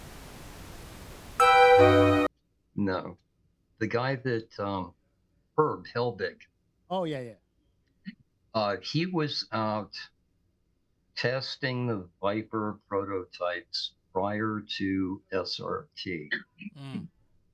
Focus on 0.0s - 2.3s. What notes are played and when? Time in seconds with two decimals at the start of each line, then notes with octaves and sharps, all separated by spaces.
1.40 B4 G5 E6
1.78 G2 F#4 D#5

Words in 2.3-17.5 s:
no, the guy that um, Herb Helbig. Oh yeah, yeah. Uh, he was out testing the Viper prototypes prior to SRT. Mm,